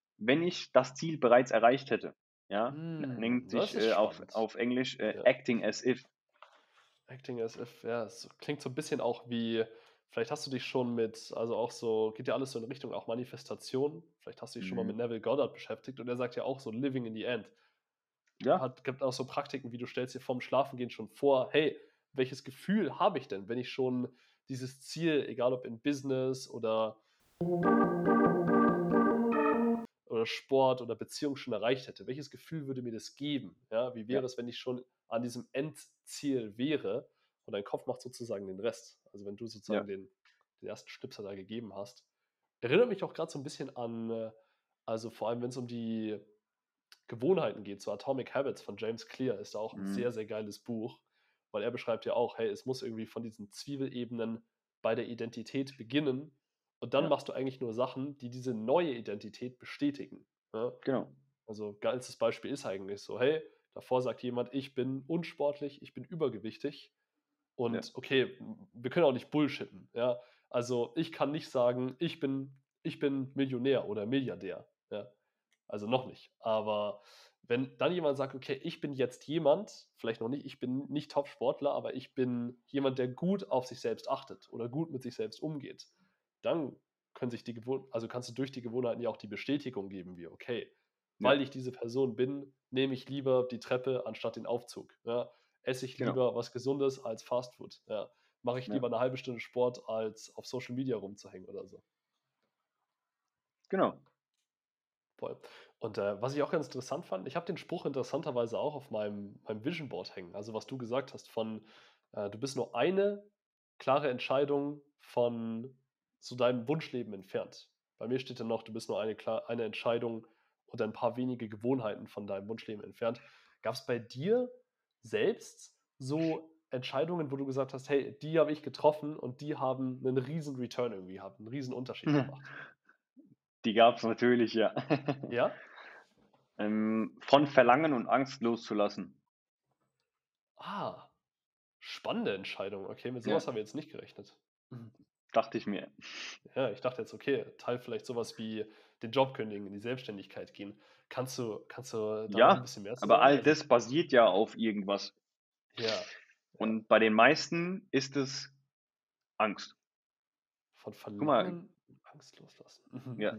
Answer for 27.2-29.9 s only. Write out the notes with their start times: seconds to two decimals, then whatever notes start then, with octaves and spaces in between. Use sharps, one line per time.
27.41 F3
27.63 A#3 D4 G4
27.84 F3
28.06 A#3 D4 G4
28.26 F3
28.48 A#3 D4 G4
28.68 F3
28.90 A#3 D4 G4
29.11 A#3
29.32 D4 A4 D#5
29.54 A#3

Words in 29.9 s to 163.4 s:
oder Sport oder Beziehung schon erreicht hätte? Welches Gefühl würde mir das geben? Ja, wie wäre ja. es, wenn ich schon an diesem Endziel wäre und dein Kopf macht sozusagen den Rest? Also wenn du sozusagen ja. den, den ersten Schnipsel da gegeben hast. Erinnert mich auch gerade so ein bisschen an, äh, also vor allem, wenn es um die Gewohnheiten geht, so Atomic Habits von James Clear ist da auch ein mhm. sehr, sehr geiles Buch, weil er beschreibt ja auch, hey, es muss irgendwie von diesen Zwiebelebenen bei der Identität beginnen und dann ja. machst du eigentlich nur Sachen, die diese neue Identität bestätigen. Ja? Ne? Genau. Also geilstes Beispiel ist eigentlich so, hey, davor sagt jemand, ich bin unsportlich, ich bin übergewichtig und ja. okay, wir können auch nicht bullshitten, ja. Also ich kann nicht sagen, ich bin, ich bin Millionär oder Milliardär. Ja? Also noch nicht. Aber wenn dann jemand sagt, okay, ich bin jetzt jemand, vielleicht noch nicht, ich bin nicht Top-Sportler, aber ich bin jemand, der gut auf sich selbst achtet oder gut mit sich selbst umgeht, dann können sich die Gewohn also kannst du durch die Gewohnheiten ja auch die Bestätigung geben, wie, okay, weil ich diese Person bin, nehme ich lieber die Treppe anstatt den Aufzug. Ja? Esse ich genau. lieber genau. was Gesundes als Fastfood. Ja? mache ich ja. lieber eine halbe Stunde Sport, als auf Social Media rumzuhängen oder so. Genau. Voll. Und äh, was ich auch ganz interessant fand, ich habe den Spruch interessanterweise auch auf meinem, meinem Vision Board hängen. Also was du gesagt hast von, äh, du bist nur eine klare Entscheidung von zu deinem Wunschleben entfernt. Bei mir steht dann noch, du bist nur eine, eine Entscheidung oder ein paar wenige Gewohnheiten von deinem Wunschleben entfernt. Gab es bei dir selbst so Entscheidungen, wo du gesagt hast, hey, die habe ich getroffen und die haben einen riesen Return irgendwie gehabt, einen riesen Unterschied gemacht? Die gab es natürlich, ja. Ja? ähm, von Verlangen und Angst loszulassen. Ah, spannende Entscheidung. Okay, mit sowas Ja. haben wir jetzt nicht gerechnet. Dachte ich mir. Ja, ich dachte jetzt, okay, Teil vielleicht sowas wie den Job kündigen, in die Selbstständigkeit gehen. Kannst du, kannst du da Ja, ein bisschen mehr zu Aber sagen? all das basiert ja auf irgendwas. ja, Und bei den meisten ist es Angst. von mal. Verlangen Angst loslassen. Mhm, Ja.